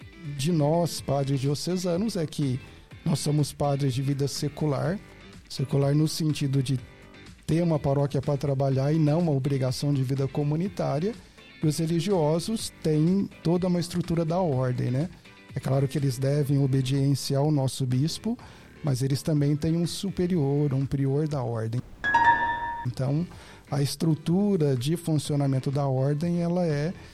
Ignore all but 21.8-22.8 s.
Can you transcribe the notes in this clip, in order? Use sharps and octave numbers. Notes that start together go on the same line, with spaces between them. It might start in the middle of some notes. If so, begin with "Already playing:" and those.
G#6
A#5
A6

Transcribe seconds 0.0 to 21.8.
de nós, padres diocesanos, é que nós somos padres de vida secular, secular no sentido de ter uma paróquia para trabalhar e não uma obrigação de vida comunitária. E os religiosos têm toda uma estrutura da ordem, né? É claro que eles devem obediência ao nosso bispo, mas eles também têm um superior, um prior da ordem.